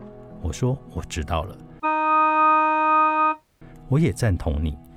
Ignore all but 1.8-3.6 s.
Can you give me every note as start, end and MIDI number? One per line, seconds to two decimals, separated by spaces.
1.83 3.31 63
1.83 3.31 87